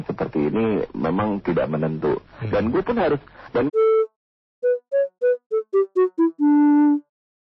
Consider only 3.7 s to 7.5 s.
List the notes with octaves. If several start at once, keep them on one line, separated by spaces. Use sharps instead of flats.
A4
B4
C#5
B4
A4
G4
F#4
E4
D4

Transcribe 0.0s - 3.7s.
seperti ini memang tidak menentu Hmm. dan gue pun harus dan